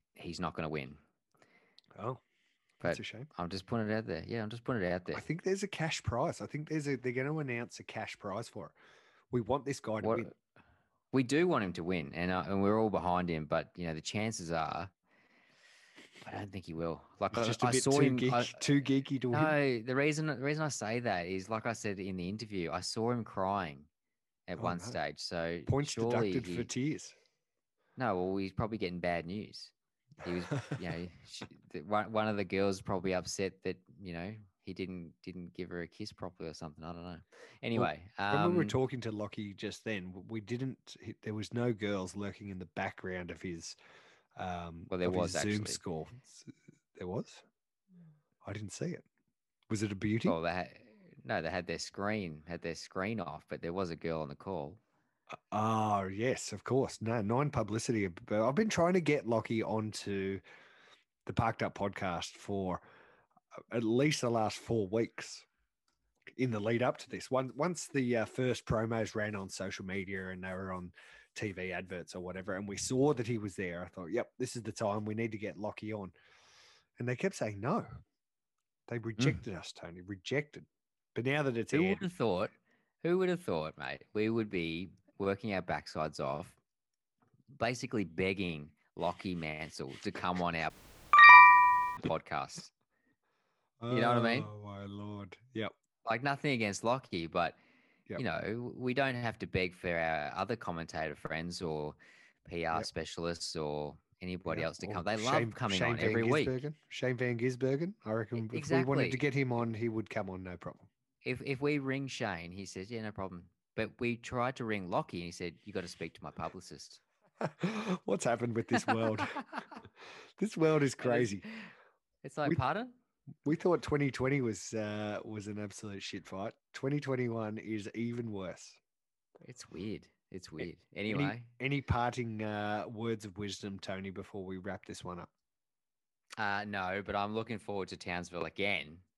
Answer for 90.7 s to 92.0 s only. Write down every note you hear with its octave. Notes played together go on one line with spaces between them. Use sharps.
D6
A#6
D7
B5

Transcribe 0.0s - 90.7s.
he's not going to win. Oh, But that's a shame. I'm just putting it out there. Yeah, I'm just putting it out there. I think there's a cash prize. I think there's a they're going to announce a cash prize for it. We want this guy to What- win. we do want him to win, and uh, and we're all behind him. But you know, the chances are, I don't think he will. Like I, just a I bit saw too, him. geek, I- too geeky to win. no, the reason the reason I say that is, like I said in the interview, I saw him crying at Oh, one no. stage. So Points deducted he, for tears. No, well, he's probably getting bad news. He was, you know, she, the, one one of the girls probably upset that you know he didn't didn't give her a kiss properly or something. I don't know. Anyway, when we were um, talking to Lockie just then, we didn't. he- There was no girls lurking in the background of his. Um, Well, there was Zoom actually. score. There was. I didn't see it. Was it a beauty? well, they had, no, they had their screen had their screen off, but there was a girl on the call. Oh yes, of course. No, non publicity. But I've been trying to get Lockie onto the Parked Up podcast for uh, at least the last four weeks in the lead up to this. Once once the uh, first promos ran on social media and they were on TV adverts or whatever, and we saw that he was there, I thought, "Yep, this is the time. We need to get Lockie on." And they kept saying no. They rejected us, Tony. Rejected. But now that it's Who would have thought? Who would have thought, mate? We would be working our backsides off, basically begging Lockie Mansell to come on our